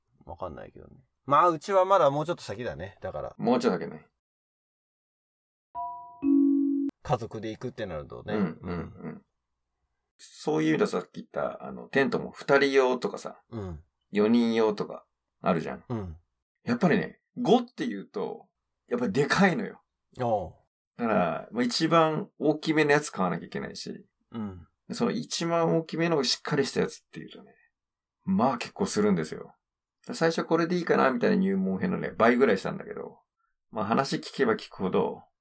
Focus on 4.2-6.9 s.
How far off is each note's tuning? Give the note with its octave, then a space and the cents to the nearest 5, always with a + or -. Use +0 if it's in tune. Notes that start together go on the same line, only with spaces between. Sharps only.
F5 +0 B5 -15
C#4 +0 E4 -20